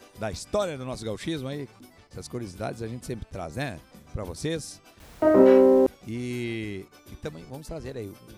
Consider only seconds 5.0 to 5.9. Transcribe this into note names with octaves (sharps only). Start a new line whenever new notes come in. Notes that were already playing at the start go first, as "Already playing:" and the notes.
D#4
G3 C4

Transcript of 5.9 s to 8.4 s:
E, e, também vamos trazer aí o,